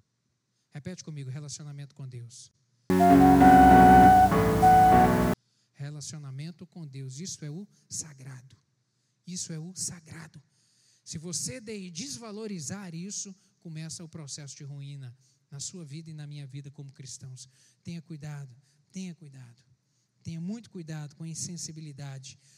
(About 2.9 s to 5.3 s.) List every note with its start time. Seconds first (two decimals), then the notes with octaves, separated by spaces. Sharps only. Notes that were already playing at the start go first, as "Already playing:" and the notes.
Already playing: F#2 F#3
3.00 F5
3.10 C#2 C#3
3.20 F#5
3.40 C2 C3 F#5
3.71 B1 B2
4.01 G2
4.31 A1 A2
4.62 F#5
4.92 B1 B2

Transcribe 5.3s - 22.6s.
Relacionamento com Deus, isso é o sagrado. Isso é o sagrado. Se você desvalorizar isso, começa o processo de ruína na sua vida e na minha vida como cristãos. Tenha cuidado, tenha cuidado. Tenha muito cuidado com a insensibilidade.